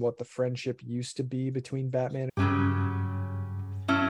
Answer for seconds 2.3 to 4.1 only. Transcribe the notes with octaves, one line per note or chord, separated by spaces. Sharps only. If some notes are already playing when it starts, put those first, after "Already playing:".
G2 C#3 F#3 C#4 G4
F#3 A3 C#4 E4